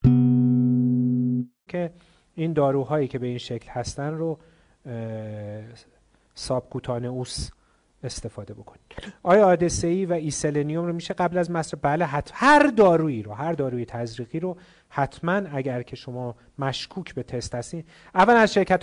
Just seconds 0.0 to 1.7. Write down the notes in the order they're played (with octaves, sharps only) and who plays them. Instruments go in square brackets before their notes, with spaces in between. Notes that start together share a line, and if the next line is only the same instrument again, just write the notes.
[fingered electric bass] C3 B3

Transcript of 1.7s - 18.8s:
که این داروهایی که به این شکل هستن رو اوس استفاده بکنید. آیا آد سه ای و ای سلنیوم رو میشه قبل از مصرف بله حت... هر دارویی رو هر داروی تزریقی رو حتما اگر که شما مشکوک به تست هستین اول از شرکت